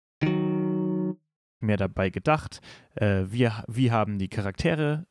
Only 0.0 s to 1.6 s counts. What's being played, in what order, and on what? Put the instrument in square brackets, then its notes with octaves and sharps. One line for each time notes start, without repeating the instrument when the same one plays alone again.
[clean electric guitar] D#3 F#3